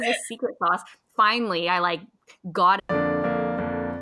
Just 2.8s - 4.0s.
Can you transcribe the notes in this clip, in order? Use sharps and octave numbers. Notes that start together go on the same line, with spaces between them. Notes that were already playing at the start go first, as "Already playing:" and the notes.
F2 D3 A#3 D4 D5
F2 D3 A#3 D4
F2 D3 A#3 D4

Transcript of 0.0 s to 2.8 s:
is a secret sauce? Finally, I like got